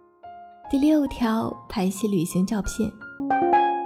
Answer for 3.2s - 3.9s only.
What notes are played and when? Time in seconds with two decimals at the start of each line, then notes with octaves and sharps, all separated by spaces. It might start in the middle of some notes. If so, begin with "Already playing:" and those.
Already playing: C#4
3.31 G5
3.42 F4
3.53 G#5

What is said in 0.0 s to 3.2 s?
第六条，拍一些旅行照片，